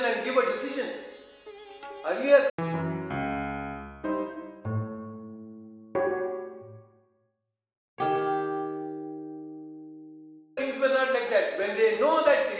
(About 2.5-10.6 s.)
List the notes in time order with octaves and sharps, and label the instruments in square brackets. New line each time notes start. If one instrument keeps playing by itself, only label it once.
[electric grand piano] E3
F#2
C#2
G3 D#4 E4 C5
[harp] A2
[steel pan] F#4 G4 C#5
[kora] D#3 G4 C#5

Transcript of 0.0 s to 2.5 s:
and give a decision. Earlier